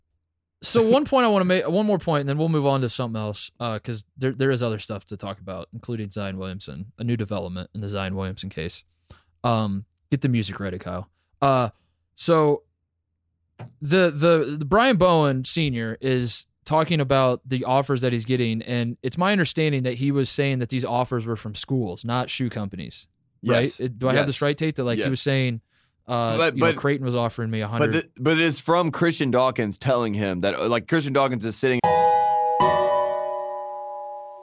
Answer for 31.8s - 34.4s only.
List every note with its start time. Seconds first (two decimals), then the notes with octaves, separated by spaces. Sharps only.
31.84 B4 D#5 G#5 A#5
32.60 F#4 D5 D#5 B5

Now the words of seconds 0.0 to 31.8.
So one point I want to make, one more point, and then we'll move on to something else, because there there is other stuff to talk about, including Zion Williamson, a new development in the Zion Williamson case. Um, get the music ready, Kyle. Uh, so the the the Brian Bowen Senior is talking about the offers that he's getting, and it's my understanding that he was saying that these offers were from schools, not shoe companies. Yes. Right? Do I have this right, Tate? That like he was saying, Uh, But- you know, Creighton was offering me a But hundred. the, but it is from Christian Dawkins telling him that like Christian Dawkins is sitting